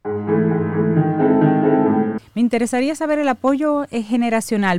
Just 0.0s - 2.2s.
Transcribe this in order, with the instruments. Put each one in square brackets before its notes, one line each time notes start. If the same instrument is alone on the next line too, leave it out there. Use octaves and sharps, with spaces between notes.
[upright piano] G#2
E3 A3
G#2
E3 A3
D#3
G#3 C4 E4 A4
D#3
G#3 C4 E4 A4
A2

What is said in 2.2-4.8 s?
me interesaría saber el apoyo eh, generacional.